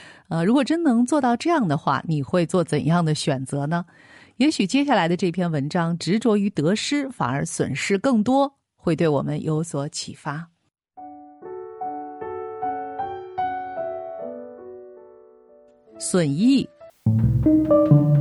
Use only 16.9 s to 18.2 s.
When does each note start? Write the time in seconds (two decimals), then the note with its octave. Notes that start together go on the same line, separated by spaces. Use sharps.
17.06 A2
17.23 C2
17.46 D#4
17.71 D5
17.91 D3